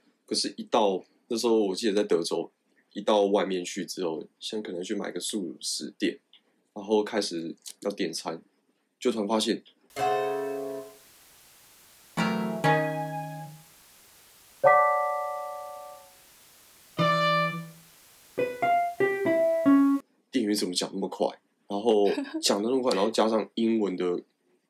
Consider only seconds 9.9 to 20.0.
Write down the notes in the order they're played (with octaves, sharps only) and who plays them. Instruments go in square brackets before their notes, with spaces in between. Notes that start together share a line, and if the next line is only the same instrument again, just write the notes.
[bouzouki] C#3 A3 C5 F#5
[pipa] C3 E4 A#4 [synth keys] E3 F#3 A3
[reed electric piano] D#3 [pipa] C#4 D#4 [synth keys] G#5
[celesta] C#5 D5 F#5 A5 D6 B6
[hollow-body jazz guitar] E3 [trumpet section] D5
[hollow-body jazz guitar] B4
F5
G4
E4
C#4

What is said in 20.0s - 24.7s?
店员怎么讲那么快，然后讲的那么快，然后加上英文的，